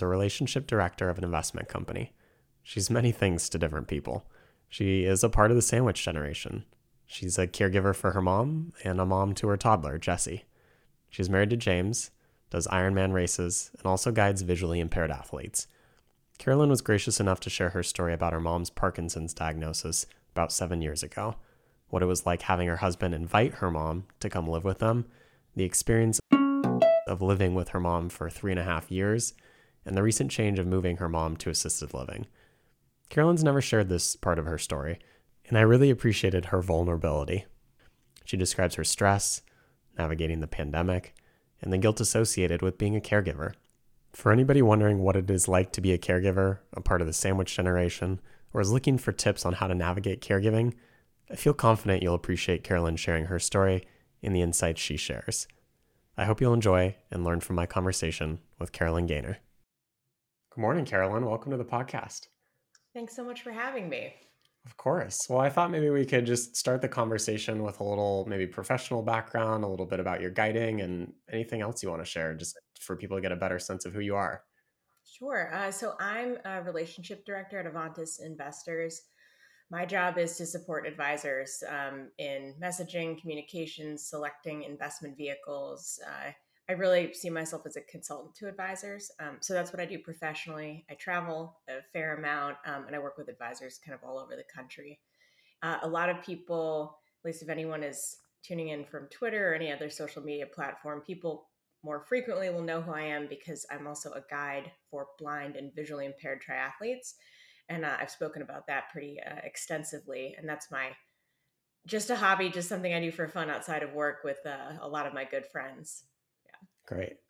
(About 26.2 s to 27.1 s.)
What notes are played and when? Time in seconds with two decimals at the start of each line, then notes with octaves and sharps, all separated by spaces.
26.32 C#4
26.64 B1
26.82 E5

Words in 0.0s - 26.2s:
a relationship director of an investment company. She's many things to different people. She is a part of the sandwich generation. She's a caregiver for her mom and a mom to her toddler, Jesse. She's married to James, does Ironman races, and also guides visually impaired athletes. Carolyn was gracious enough to share her story about her mom's Parkinson's diagnosis about seven years ago, what it was like having her husband invite her mom to come live with them, the experience